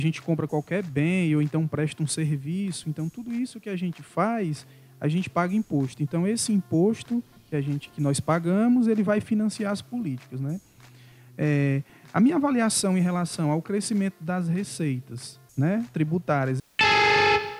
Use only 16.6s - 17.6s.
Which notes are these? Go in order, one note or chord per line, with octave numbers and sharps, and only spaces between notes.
G#4 A4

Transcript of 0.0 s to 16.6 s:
gente compra qualquer bem ou então presta um serviço, então tudo isso que a gente faz, a gente paga imposto. Então, esse imposto que a gente que nós pagamos, ele vai financiar as políticas, né? É, a minha avaliação em relação ao crescimento das receitas né, tributárias